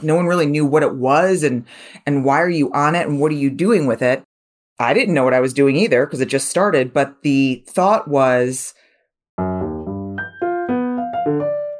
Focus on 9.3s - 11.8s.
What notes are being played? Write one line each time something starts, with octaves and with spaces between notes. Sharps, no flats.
F#2
D#2
G2
G6
F4
B3
F5
F5
D3
D5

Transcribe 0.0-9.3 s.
no one really knew what it was and and why are you on it and what are you doing with it? I didn't know what I was doing either because it just started, but the thought was